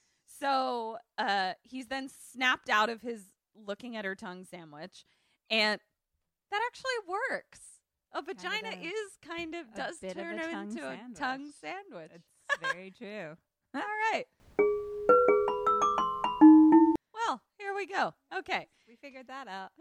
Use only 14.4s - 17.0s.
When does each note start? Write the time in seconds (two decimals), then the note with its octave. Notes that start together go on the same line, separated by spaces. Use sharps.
14.59 G#4
15.09 B4
15.28 G#4
15.48 B5
15.67 E6
15.82 D6
15.98 C6
16.24 B5
16.41 D#4
16.72 E4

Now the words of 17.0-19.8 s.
Well, here we go. Okay. We figured that out.